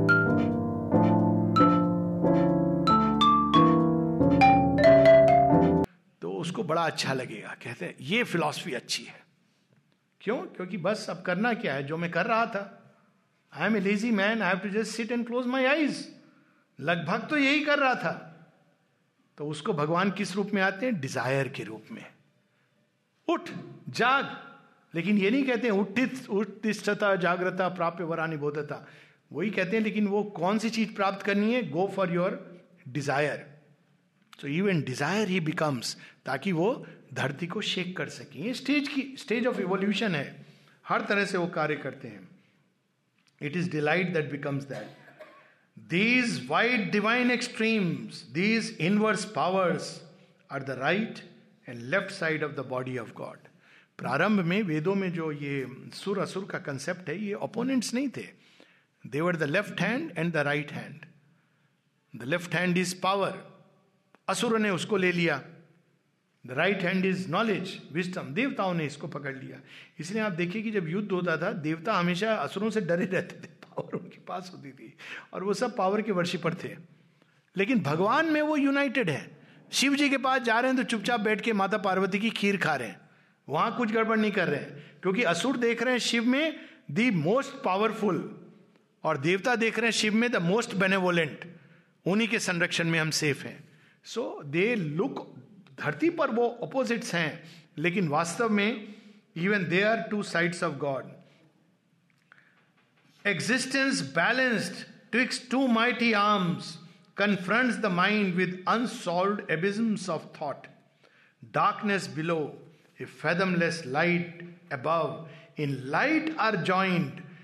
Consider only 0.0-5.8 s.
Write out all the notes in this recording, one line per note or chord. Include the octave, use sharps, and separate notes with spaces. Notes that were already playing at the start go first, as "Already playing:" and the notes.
Already playing: A2 E3 G3 D4
F6
G1 G2 E3 A#3
A2 F3 A3 D4
G1 G2 F3 E6
D2 D3 F3 C#4 E4
D2 D3 A3 E6
D6
G2 E3 A#3 E4 C#6
E1 D2 C#3 F3 C#4
G5
D5
C#2 C#3 G3 C#4 E5
E5
F5
F2 E3 G3 D4